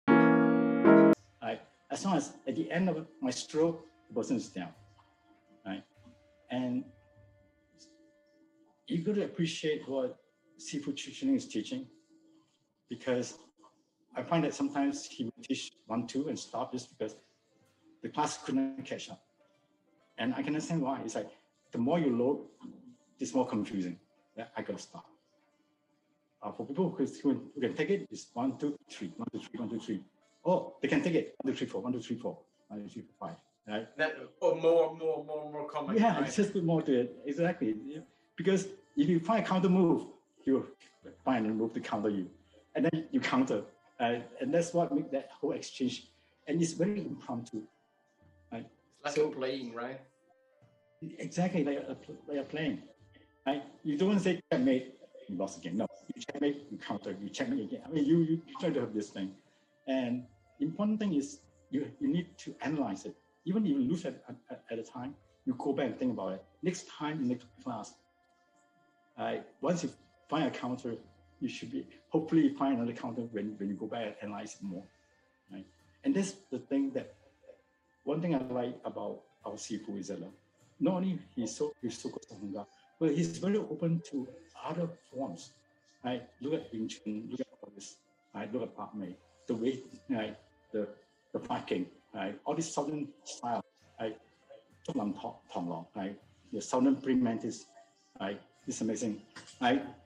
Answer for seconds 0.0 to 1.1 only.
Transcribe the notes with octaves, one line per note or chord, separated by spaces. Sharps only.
E3 A#3 C#4
E3 G#3 C#4 E4 A#4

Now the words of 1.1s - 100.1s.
right? As long as at the end of my stroke, the person is down, right? And you got to appreciate what Sifu Chuning is teaching because I find that sometimes he would teach one, two and stop just because the class couldn't catch up. And I can understand why. It's like the more you load, it's more confusing. Yeah, I gotta stop. Uh, for people who, who can take it, it's one, two, three, one, two, three, one, two, three. Oh, they can take it. One, two, three, four. One, two, three, four. One, two, three, four, five. Right? That, or more, more, more, more common. Yeah, right? it's just more to it. Exactly. Because if you find a counter move, you find a move to counter you. And then you counter. Uh, and that's what makes that whole exchange. And it's very impromptu. Right? It's like so, playing, right? Exactly, like a, like a playing. Right? You don't say checkmate, you lost again. No, you checkmate, you counter, you checkmate again. I mean, you, you try to have this thing. And important thing is you, you need to analyze it. Even if you lose at, at, at a time, you go back and think about it. Next time in next class, uh, once you find a counter, you should be hopefully find another counter when, when you go back and analyze it more. Right? And that's the thing that one thing I like about our Sifu is that uh, not only he's so he's so good Hung Gar, but he's very open to other forms. Right? Look at Wing Chun, look at all this, right? look at Pak Mei, the way right? The the parking, right? All these southern style, right? Tong Long, right? The southern pre-mantis, right? It's amazing, right?